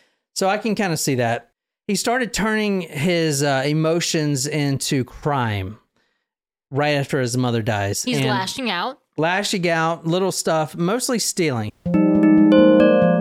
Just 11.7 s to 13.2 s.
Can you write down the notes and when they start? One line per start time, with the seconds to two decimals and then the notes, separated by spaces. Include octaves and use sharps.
11.86 F3
11.94 G3 D#4
12.15 G#3
12.23 D#4
12.38 G#3
12.52 C5
12.58 A#3
12.80 A#3 D5
13.02 F3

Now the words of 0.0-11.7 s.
So I can kind of see that. He started turning his uh, emotions into crime right after his mother dies. He's and lashing out lashing out, little stuff, mostly stealing.